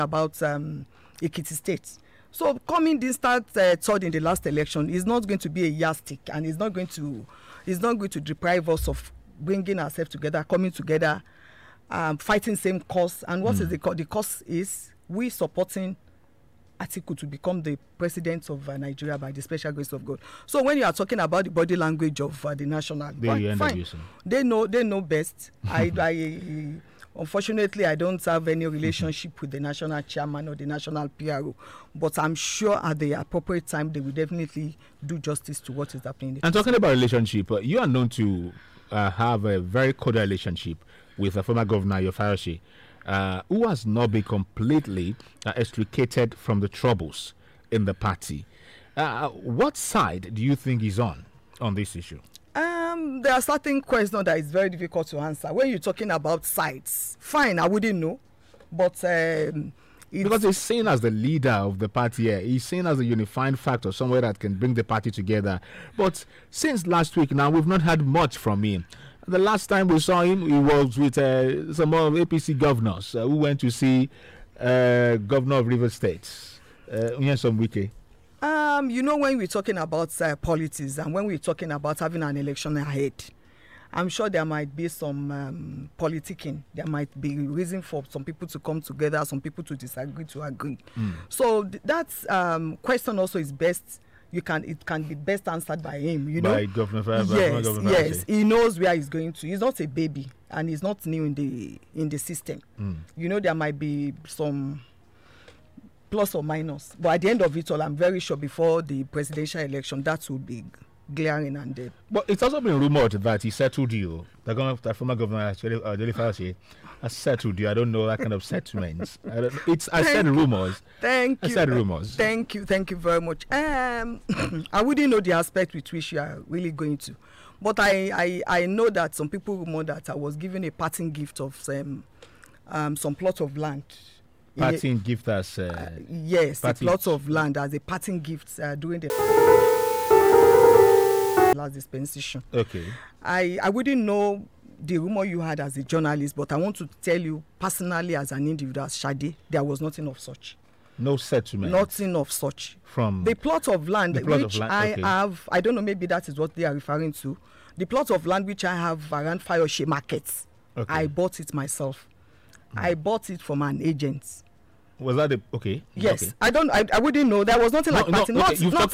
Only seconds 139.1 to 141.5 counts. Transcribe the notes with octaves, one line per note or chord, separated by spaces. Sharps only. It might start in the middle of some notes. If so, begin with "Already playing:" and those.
Already playing: A4 B4
G#4
A4
A#4
A4 B4
G4 A4
G4 A4
G#4 A#4
G#4 A#4
A4 B4
G#4 A#4
G4 A4
F#4 G#4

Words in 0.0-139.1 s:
about um, Ekiti State. So coming this start uh, third in the last election is not going to be a yardstick, and it's not going to, it's not going to deprive us of bringing ourselves together, coming together, um, fighting same cause. And what is the cause? The cause is we supporting Atiku to become the president of uh, Nigeria by the special grace of God. So when you are talking about the body language of uh, the national, They fine, end fine. using. they know they know best. I, I unfortunately I don't have any relationship with the national chairman or the national PRO, but I'm sure at the appropriate time they will definitely do justice to what is happening. And talking about relationship, uh, you are known to uh, have a very cordial relationship with the former governor Ayo Fayose, uh, who has not been completely uh, extricated from the troubles in the party. Uh, what side do you think he's on on this issue? Um, there are certain questions that is very difficult to answer. When you're talking about sides, fine, I wouldn't know, but um, it's, Because he's seen as the leader of the party here. He's seen as a unifying factor, somewhere that can bring the party together. But since last week now, we've not had much from him. The last time we saw him, he was with uh, some of APC governors uh, who went to see uh, Governor of River State, uh, Nyesom Wike. Um, you know, when we're talking about uh, politics and when we're talking about having an election ahead, I'm sure there might be some um, politicking. There might be reason for some people to come together, some people to disagree to agree. So th- that um, question also is best. You can it can be best answered by him. You know, by Governor Fa- by yes, Governor yes, he knows where he's going to. He's not a baby, and he's not new in the in the system. Mm. You know, there might be some plus or minus, but at the end of it all, I'm very sure before the presidential election, that will be glaring and uh, But it's also been rumored that he settled you. The, governor, the former governor, actually, uh, Dele Fayose, has settled you. I don't know that kind of settlements. I it's I said Thank you. rumors. Thank I you. said rumors. Thank you. Thank you very much. Um, I wouldn't know the aspect with which you are really going to, but I, I, I know that some people rumor that I was given a parting gift of some, um, some plot of land. In Parting gift us. Uh, yes, a parting- plot of land as a parting gift uh, during the